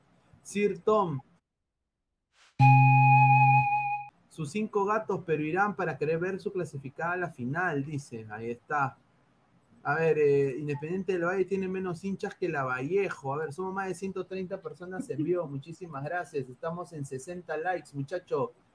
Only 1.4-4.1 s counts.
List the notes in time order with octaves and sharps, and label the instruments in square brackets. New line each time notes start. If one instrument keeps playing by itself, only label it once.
[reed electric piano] C3 [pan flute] G#5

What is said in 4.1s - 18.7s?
sus cinco gatos, pero irán para querer ver su clasificada a la final, dice. Ahí está. A ver, eh, Independiente del Valle tiene menos hinchas que la Vallejo. A ver, somos más de 130 personas en vivo. Muchísimas gracias. Estamos en 60 likes, muchacho.